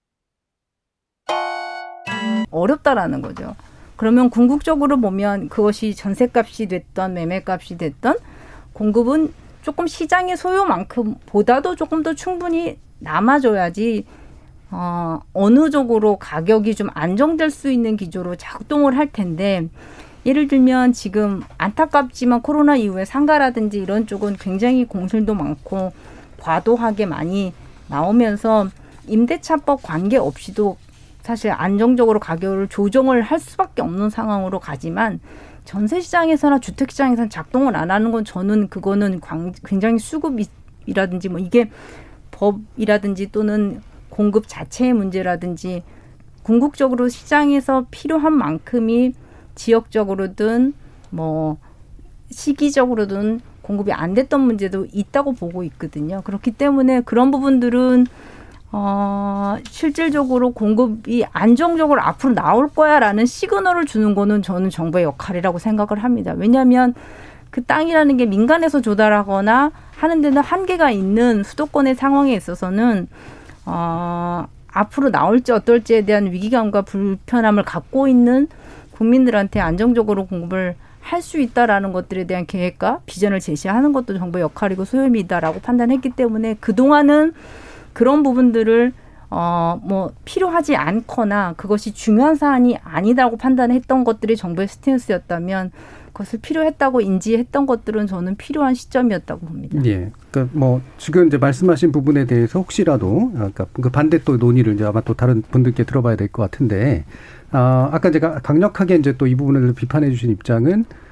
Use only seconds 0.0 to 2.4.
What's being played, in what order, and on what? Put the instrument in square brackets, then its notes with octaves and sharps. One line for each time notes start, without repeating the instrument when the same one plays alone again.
[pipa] F4 D#5 [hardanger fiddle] F#5 [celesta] G#5 A5 C#6
[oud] G3 A3 [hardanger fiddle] B5 [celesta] G#6 E7